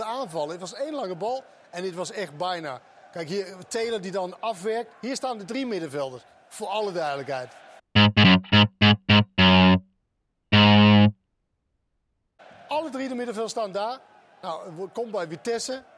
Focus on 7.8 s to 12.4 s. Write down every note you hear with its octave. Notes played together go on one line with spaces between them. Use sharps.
G#2
G#2
F#2
G#2
G#2
G#2
F#2
G#2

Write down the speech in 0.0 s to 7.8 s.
aanvallen. Het was één lange bal en dit was echt bijna. Kijk, hier Taylor die dan afwerkt. Hier staan de drie middenvelders, voor alle duidelijkheid.